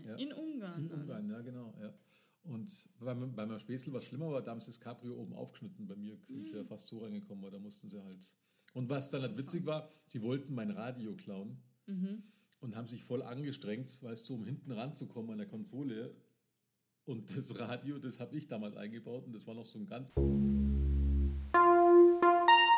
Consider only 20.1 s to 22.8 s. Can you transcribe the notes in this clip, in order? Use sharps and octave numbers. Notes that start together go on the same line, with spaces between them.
C#2
F4
F4
A#5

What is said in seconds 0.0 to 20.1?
Ja. In Ungarn. In dann. Ungarn, ja, genau. Ja. Und bei, meinem- bei meinem Spätzl war es schlimmer, aber da haben sie das Cabrio oben aufgeschnitten. Bei mir sind sie ja fast so reingekommen, weil da mussten sie halt. Und was dann halt witzig war, sie wollten mein Radio klauen und haben sich voll angestrengt, weißt du, um hinten ranzukommen an der Konsole. Und das Radio, das habe ich damals eingebaut und das war noch so ein ganz